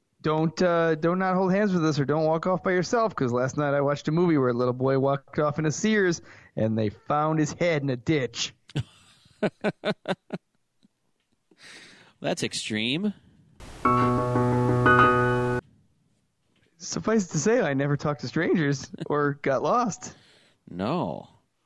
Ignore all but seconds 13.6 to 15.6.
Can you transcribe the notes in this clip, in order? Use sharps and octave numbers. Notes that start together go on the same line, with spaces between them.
B2 C#6 E6
B2
B2
B2
B2
B2
B2 D#6 F#6
D#6 F#6
B2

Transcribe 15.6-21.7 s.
Suffice to say, I never talked to strangers or got lost. No.